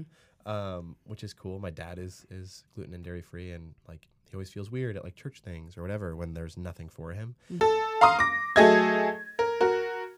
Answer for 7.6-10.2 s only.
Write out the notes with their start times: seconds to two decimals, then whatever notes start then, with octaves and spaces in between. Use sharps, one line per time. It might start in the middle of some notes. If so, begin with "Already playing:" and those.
7.61 A4
8.01 F5 A#5 C6 D#6
8.19 D6 A#6
8.56 F#3 A3 G#4 A4 D#5 G#6
9.39 A#4
9.61 F#4 A#4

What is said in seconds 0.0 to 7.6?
um, which is cool. My dad is is gluten and dairy free, and like he always feels weird at like church things or whatever when there's nothing for him.